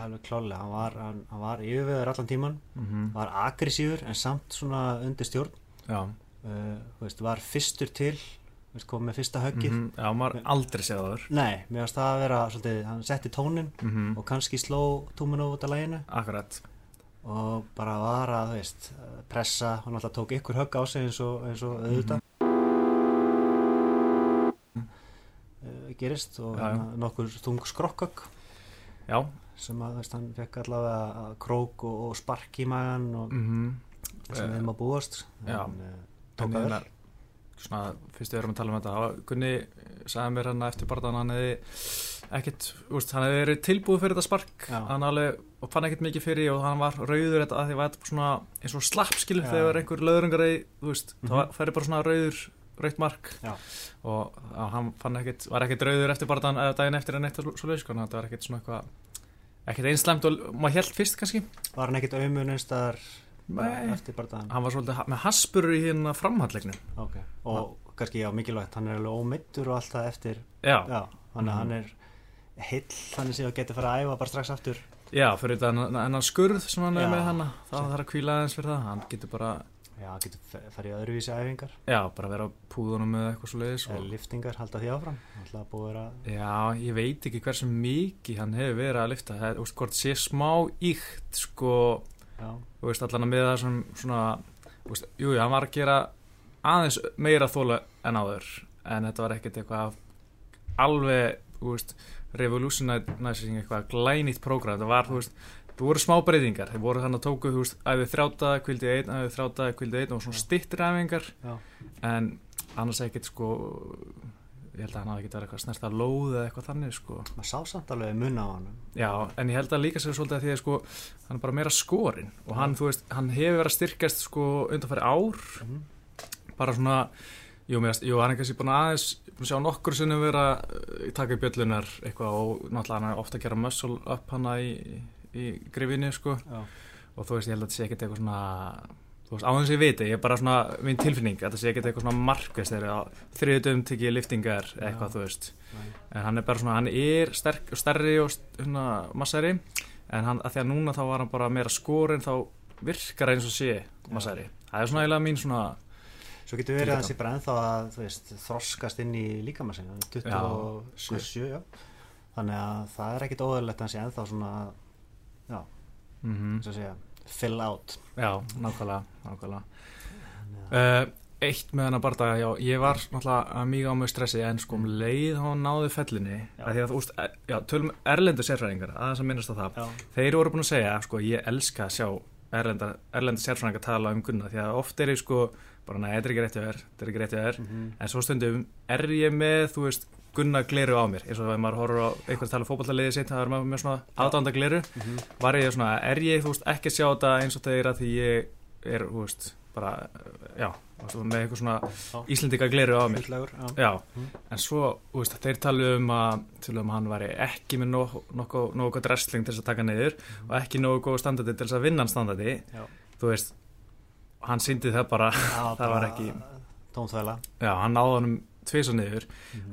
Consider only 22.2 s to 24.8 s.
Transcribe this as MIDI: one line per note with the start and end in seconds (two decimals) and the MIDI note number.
22.41 24.50 59
22.41 24.50 64
22.41 24.50 65
22.41 24.50 67
22.41 24.50 68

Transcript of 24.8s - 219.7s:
Mhm. Gerist og Já, já. hérna, nokkur þung skrokkök já. Sem að, veist, hann fekk allavega að krók og, og spark í magan og mhm. sem við erum að búast. En, En tók að hérna, vel. svona, fyrst við erum að tala um þetta Gunni sagði mér hann eftir barðan hann hefði ekkert, úst, hann hefði verið tilbúið fyrir þetta spark. Hann alveg, og fann ekkert mikið fyrir og hann var rauður þetta að því var þetta svona eins og slapp skilur Já. þegar einhver löðrungar veist, Mhm. það færi bara svona rauður rauðt mark Já. og hann ekkert, var ekkert rauður eftir eða daginn eftir en eitt svo leið sko, þannig að þetta var ekkert svona eitthvað ekkert einslæmt og maður held fyrst kannski Var hann ekkit auðmun einstaðar Nei. eftir bardaðan? hann var svolítið með haspurur í hérna framhallegnum Ok, og kannski já, mikilvægt, hann er alveg ómeittur og allt það eftir, já, já, þannig að Mhm. hann er heill, þannig að geta fara að æfa bara strax aftur. já, fyrir þetta enn skurð sem hann er með hann það þarf að kvíla aðeins fyrir það hann getur bara, Já, getur farið öðruvísi æfingar, já, bara vera á púðunum með eitthvað svo leiðis eða liftingar, halda því áfram, vera, Já, ég veit ekki hversu mikið hann hefur verið að lifta. Það, þú veist, hvort sé smá íkt sko, þú veist, allan að með það sem svona, þú veist, jú, jú, hann var að gera aðeins meira þóla en áður, en þetta var ekkert eitthvað alveg, þú veist revolutionizing eitthvað glænýtt prógram, þetta var, þú veist þú voru smá breytingar, þeir voru þannig að tóku veist, æfið þrjáta, kvildi einn, æfið þrjáta, kvildi einn og svona stittir æfingar. En annars ekkert sko ég held að hann hafi ekki verið eitthvað snert að lóða eða eitthvað þannig sko. Maður sá samt alveg mun á hann. já, en ég held að líka sér svolítið að því að sko hann er bara meira skorinn. Og hann, þú veist, hann hefur verið að styrkast sko undanfæri ár. Mhm. bara svona, jú, mér, jú hann er kannski búin að aðeins, búin að sjá nokkur sinnum vera uh, taka í bjöllunar eitthvað og náttúrulega hann er ofta að gera muscle up hana í, í grifinni sko. Já, og þú veist, ég held að þetta sé ekkert eitthvað svona þú veist, á þess að ég viti, ég er bara svona minn tilfinning, að þetta sé ekkert eitthvað svona markvist þegar þriðutum tekið liftingar eitthvað, Já. þú veist, nei, en hann er bara svona hann er sterk, stærri og hérna, massari, en hann, að því að núna þá var hann bara meira skorinn, þá virkar eins og sé massari, það er svona eiginlega mín svona Svo getur verið að hans í bara ennþá að, veist, þroskast inn í líkamassin, 27, já. Þannig að það er ekkit óðurlegt að hann sé ennþá svona, já, mm og segja, fill out. já, nákvæmlega, nákvæmlega. Uh, eitt með hennar bardaga, já, ég var náttúrulega mýga á mig stressi en sko um leið þá náði fellinni, að því að þú veist, e- já, tölum erlendu sérfræðingar, aðeins að minnast á það Já, þeir voru búin að segja, sko, ég elska að sjá erlenda, erlenda sérfræðingar tala um gunna því að oft er ég sko, bara næ, þetta er ekki rétt hjá þér, þetta er ekki rétt hjá þér. Mhm, en svo stundum er ég með, þú veist gunna gleru á mér, eins og ef maður horfir á eitthvað tala fótballaliðið sitt, það er maður með svona aðdánda gleru, mhm. var ég svona er ég, þú veist, ekki að sjá þetta eins og þeir að því ég er, þú veist, bara já, með eitthvað svona Já. Íslendinga gleru á Fulllegur, já. Mhm. en svo, þú veist, þeir tala um að, tala um að hann væri ekki með nógu gott wrestling til þess að taka niður og ekki nógu góð standardi til þess að vinna hann standardi, Já. þú veist hann síndi það bara, Já, það var ekki Tónþvæla. já, hann náði honum tvisa niður, Mhm.